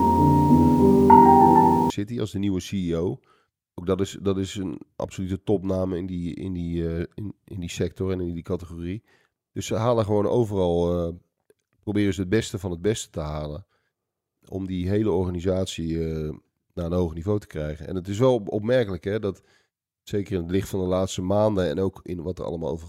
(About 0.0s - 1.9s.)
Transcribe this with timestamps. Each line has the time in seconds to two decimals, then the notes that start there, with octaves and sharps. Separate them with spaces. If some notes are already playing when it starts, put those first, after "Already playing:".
Already playing: F2 G3 A#3 A#5
0.18 D3
0.49 E2
0.79 G3
1.10 E2 A#5
1.25 G5
1.40 E3 A5
1.55 A5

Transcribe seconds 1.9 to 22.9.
City als de nieuwe CEO. Ook dat is, dat is een absolute topnaam in die, in, die, eh, in, in die sector en in die categorie. Dus ze halen gewoon overal, eh, proberen ze het beste van het beste te halen. Om die hele organisatie eh, naar een hoger niveau te krijgen. En het is wel op- opmerkelijk hè, dat, zeker in het licht van de laatste maanden en ook in wat er allemaal over